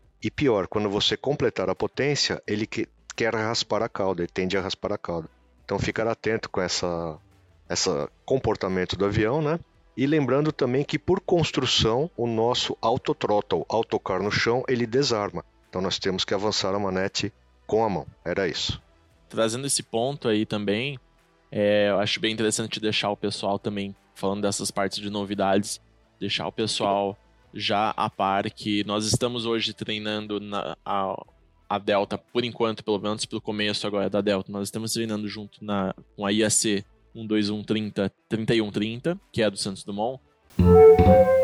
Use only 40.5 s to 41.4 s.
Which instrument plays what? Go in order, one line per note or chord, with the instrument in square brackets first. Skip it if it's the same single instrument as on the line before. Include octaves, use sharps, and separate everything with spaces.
[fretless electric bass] F2 [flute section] A4
[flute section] F#5
F#5
[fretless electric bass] F2
[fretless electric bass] F#2 [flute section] C5
[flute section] C5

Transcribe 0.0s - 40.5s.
E pior, quando você completar a potência, ele que, quer raspar a cauda, ele tende a raspar a cauda. Então ficar atento com essa, essa comportamento do avião, né? E lembrando também que por construção o nosso autothrottle, autocar no chão, ele desarma. Então nós temos que avançar a manete com a mão. Era isso. Trazendo esse ponto aí também, é, eu acho bem interessante deixar o pessoal também, falando dessas partes de novidades, deixar o pessoal já a par que nós estamos hoje treinando na, a, a Delta, por enquanto, pelo menos pelo começo agora da Delta, nós estamos treinando junto na, com a IAC 12130, 3130, que é do Santos Dumont,